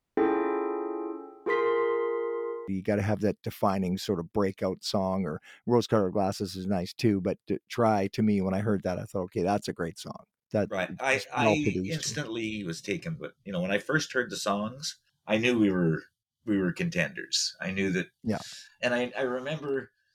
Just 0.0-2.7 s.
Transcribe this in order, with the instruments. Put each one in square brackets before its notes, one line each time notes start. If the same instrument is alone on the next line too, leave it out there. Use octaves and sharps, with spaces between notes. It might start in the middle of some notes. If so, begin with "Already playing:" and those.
[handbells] C#4 E4 F4 G#4 A4 G5
F4 G#4 A#4 C6 B6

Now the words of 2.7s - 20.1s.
You got to have that defining sort of breakout song. Or "Rose-Colored Glasses" is nice too, but to, "Try" to me, when I heard that, I thought, okay, that's a great song. That Right. I, I instantly was taken, but you know, when I first heard the songs, I knew we were we were contenders. I knew that. Yeah. And I, I remember